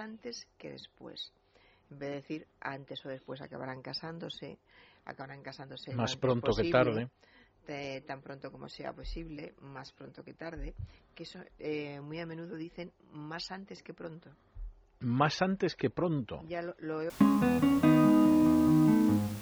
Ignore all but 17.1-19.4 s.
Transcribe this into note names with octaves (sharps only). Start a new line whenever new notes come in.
G#3 C#4
E2 B3
E2 C#4
D#3 B3 D#4
G#3
E2
E2
D#3
A3
G#2